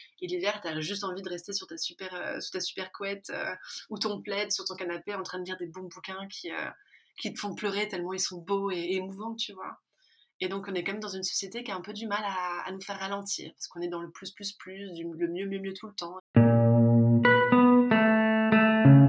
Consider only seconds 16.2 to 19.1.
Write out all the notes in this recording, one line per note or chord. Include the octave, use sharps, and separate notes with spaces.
A#2
B4
B3
A3
A3
C#3